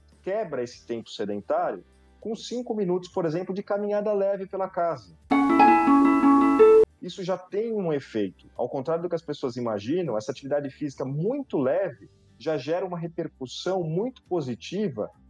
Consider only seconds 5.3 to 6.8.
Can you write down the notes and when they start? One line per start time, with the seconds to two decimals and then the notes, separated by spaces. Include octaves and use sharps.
5.31 C#4 F#5
5.49 E4
5.59 G#5
5.68 E4
5.87 C#4
6.05 E4
6.23 C#4
6.41 E4
6.59 A4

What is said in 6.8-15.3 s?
Isso já tem um efeito. Ao contrário do que as pessoas imaginam, essa atividade física muito leve já gera uma repercussão muito positiva